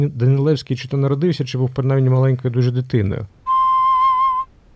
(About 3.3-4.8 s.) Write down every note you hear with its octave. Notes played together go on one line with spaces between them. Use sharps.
C6